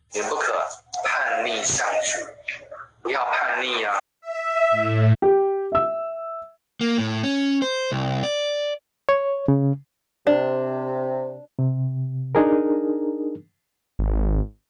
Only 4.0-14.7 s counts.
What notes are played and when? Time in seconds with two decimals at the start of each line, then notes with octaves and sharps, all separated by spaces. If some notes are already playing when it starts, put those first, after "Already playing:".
4.21 E5
4.71 A2
5.22 G4
5.72 E5 E6
6.81 A#3
6.98 A2
7.23 C#4
7.62 C5
7.92 C2
8.23 D5
9.09 C#5
9.48 C#3
10.27 C3 D4
11.59 C3
12.35 D4 D#4 G#4 A#4
13.99 G#1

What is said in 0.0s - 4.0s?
你不可叛逆上主，不要叛逆啊！